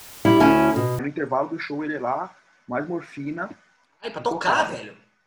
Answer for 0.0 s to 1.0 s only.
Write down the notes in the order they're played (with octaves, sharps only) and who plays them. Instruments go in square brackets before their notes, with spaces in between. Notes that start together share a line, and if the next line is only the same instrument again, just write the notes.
[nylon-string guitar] G3 E4
D2 C#4 E4 G#5 A5
B2